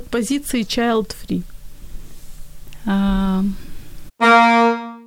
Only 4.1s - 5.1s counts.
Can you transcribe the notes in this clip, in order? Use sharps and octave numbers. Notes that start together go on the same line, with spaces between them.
A#3